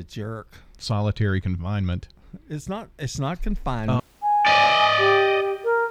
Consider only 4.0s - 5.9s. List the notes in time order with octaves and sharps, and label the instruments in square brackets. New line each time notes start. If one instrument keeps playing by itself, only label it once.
[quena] G#5
[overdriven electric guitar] D5 D#5
[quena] G4
A#4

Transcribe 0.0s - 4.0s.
jerk. Solitary confinement. It's not. It's not confinement.